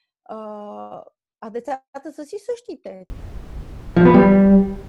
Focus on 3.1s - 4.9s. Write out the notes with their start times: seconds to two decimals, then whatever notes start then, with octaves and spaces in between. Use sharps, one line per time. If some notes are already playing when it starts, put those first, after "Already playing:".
3.96 F3
4.05 B3
4.14 G3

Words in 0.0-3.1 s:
А, децата са си същите.